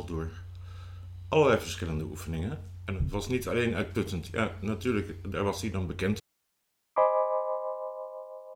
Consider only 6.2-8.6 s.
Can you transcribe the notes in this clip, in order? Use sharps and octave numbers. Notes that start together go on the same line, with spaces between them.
C5 D#5 G#5 B5 C6 D6